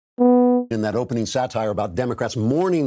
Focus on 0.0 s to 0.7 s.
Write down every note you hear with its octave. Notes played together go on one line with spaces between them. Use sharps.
B3